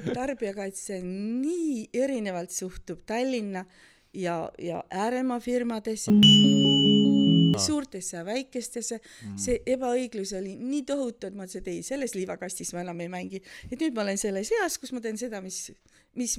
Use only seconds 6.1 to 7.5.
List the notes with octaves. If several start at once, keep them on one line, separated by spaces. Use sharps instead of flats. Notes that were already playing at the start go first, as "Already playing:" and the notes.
Already playing: G#3 G#4
D3 F#7
C#4
G#4
G#3
C#4
E3